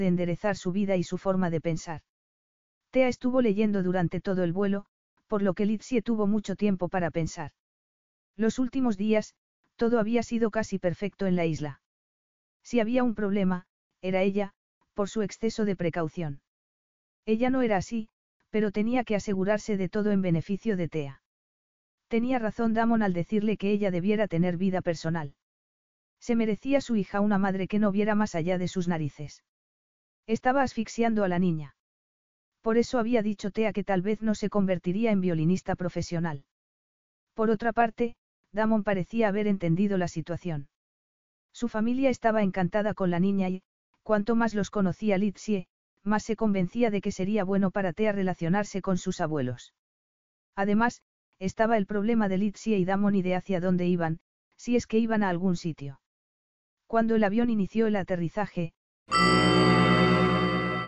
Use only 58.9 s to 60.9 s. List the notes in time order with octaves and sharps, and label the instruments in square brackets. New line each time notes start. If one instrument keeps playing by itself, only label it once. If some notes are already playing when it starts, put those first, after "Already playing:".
[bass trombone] B1 [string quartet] B2 C5 [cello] F3 [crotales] D6 E6 B6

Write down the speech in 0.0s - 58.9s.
de enderezar su vida y su forma de pensar. Tea estuvo leyendo durante todo el vuelo, por lo que Lizzie tuvo mucho tiempo para pensar. Los últimos días, todo había sido casi perfecto en la isla. Si había un problema, era ella, por su exceso de precaución. Ella no era así, pero tenía que asegurarse de todo en beneficio de Tea. Tenía razón Damon al decirle que ella debiera tener vida personal. Se merecía su hija una madre que no viera más allá de sus narices. Estaba asfixiando a la niña. Por eso había dicho Tea que tal vez no se convertiría en violinista profesional. Por otra parte, Damon parecía haber entendido la situación. Su familia estaba encantada con la niña y, cuanto más los conocía Litsie, más se convencía de que sería bueno para Tea relacionarse con sus abuelos. Además, estaba el problema de Litsie y Damon y de hacia dónde iban, si es que iban a algún sitio. Cuando el avión inició el aterrizaje,